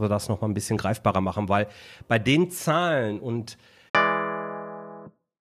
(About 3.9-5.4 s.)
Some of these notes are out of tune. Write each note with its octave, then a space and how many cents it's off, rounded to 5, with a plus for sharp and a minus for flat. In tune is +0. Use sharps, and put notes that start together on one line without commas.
E3 +0 G#3 +0 D5 +0